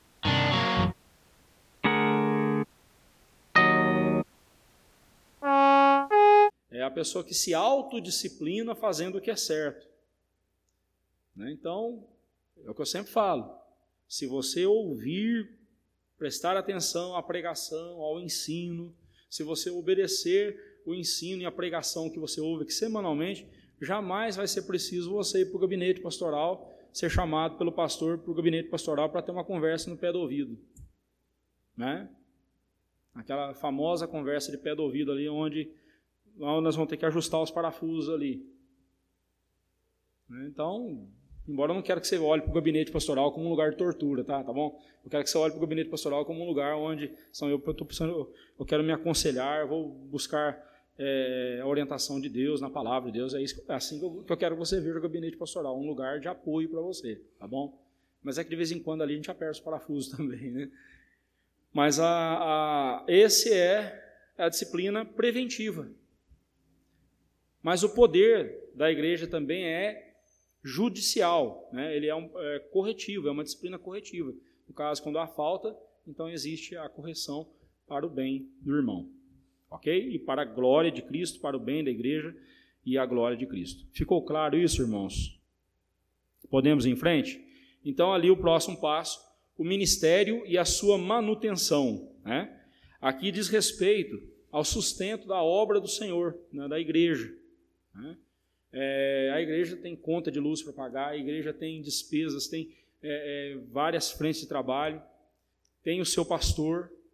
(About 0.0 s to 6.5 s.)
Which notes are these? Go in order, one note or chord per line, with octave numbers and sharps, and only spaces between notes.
G2 C3 D#3 D4
F#3 A#3
A#1 F#2 E3
D3 A3 G#4 A#4 F#5
D#2 F#3 D#5
C#4
G#4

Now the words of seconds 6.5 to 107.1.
É a pessoa que se autodisciplina fazendo o que é certo. Né? Então, é o que eu sempre falo. Se você ouvir prestar atenção à pregação, ao ensino, se você obedecer o ensino e a pregação que você ouve aqui semanalmente, jamais vai ser preciso você ir para o gabinete pastoral, ser chamado pelo pastor para o gabinete pastoral para ter uma conversa no pé do ouvido. Né? Aquela famosa conversa de pé do ouvido ali, onde nós vamos ter que ajustar os parafusos ali. Né? Então, Embora eu não quero que você olhe para o gabinete pastoral como um lugar de tortura, tá? Tá bom? Eu quero que você olhe para o gabinete pastoral como um lugar onde são eu, eu, precisando, eu quero me aconselhar, eu vou buscar é, a orientação de Deus na palavra de Deus. É, isso, é assim que eu, que eu quero que você veja o gabinete pastoral, um lugar de apoio para você, tá bom? Mas é que de vez em quando ali a gente aperta os parafusos também, né? Mas a, a, esse é a disciplina preventiva. Mas o poder da igreja também é judicial, né? ele é, um, é corretivo, é uma disciplina corretiva. No caso, quando há falta, então existe a correção para o bem do irmão. Ok? E para a glória de Cristo, para o bem da igreja e a glória de Cristo. Ficou claro isso, irmãos? Podemos ir em frente? Então, ali o próximo passo, o ministério e a sua manutenção. Né? Aqui diz respeito ao sustento da obra do Senhor, né, da igreja. Né? É, a igreja tem conta de luz para pagar, a igreja tem despesas, tem é, é, várias frentes de trabalho, tem o seu pastor